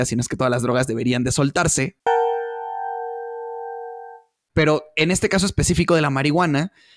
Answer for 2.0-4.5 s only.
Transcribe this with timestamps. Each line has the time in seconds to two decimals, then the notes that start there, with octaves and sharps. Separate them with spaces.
2.06 A#4 F#5 G5 A5 G6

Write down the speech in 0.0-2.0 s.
si no es que todas las drogas deberían de soltarse.